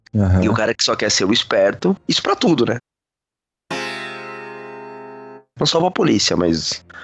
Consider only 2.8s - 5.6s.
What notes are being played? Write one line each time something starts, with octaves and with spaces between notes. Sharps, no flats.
C3 G#3 F4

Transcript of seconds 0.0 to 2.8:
Uhum. E o cara que só quer ser o esperto, isso para tudo, né?